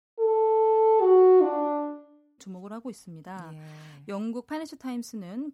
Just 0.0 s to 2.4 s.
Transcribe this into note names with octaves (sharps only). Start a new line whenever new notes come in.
A4
F#4
D4